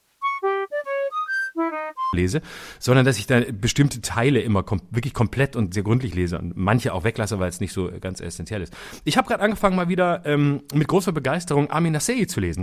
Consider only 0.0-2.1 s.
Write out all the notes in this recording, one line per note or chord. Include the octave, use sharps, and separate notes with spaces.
C#6
G4
D5
C#5
D#6
G6
E4
D#4
C6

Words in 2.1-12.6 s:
lese, sondern dass ich da bestimmte Teile immer kom wirklich komplett und sehr gründlich lese und manche auch weglasse, weil es nicht so ganz essentiell ist. Ich habe gerade angefangen mal wieder wieder ähm, mit großer Begeisterung Amin Nassei zu lesen.